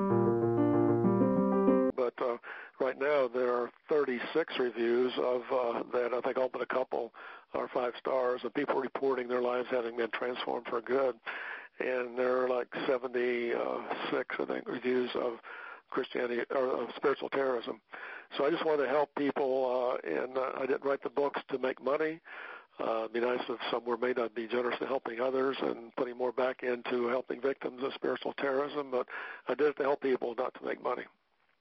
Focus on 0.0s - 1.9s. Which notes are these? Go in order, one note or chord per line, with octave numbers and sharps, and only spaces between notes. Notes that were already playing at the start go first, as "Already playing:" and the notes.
Already playing: G3
A#2
A#2
A#2
D4
A#2
A#2
G3
C4
G3
G4
C4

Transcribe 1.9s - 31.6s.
But uh, right now there are 36 reviews of uh, that. I think all but a couple are five stars of people reporting their lives having been transformed for good. And there are like 76, I think, reviews of Christianity or of spiritual terrorism. So I just wanted to help people, uh, and uh, I didn't write the books to make money. Uh, it'd be nice if somewhere may not be generous in helping others and putting more back into helping victims of spiritual terrorism, but I did it to help people, not to make money.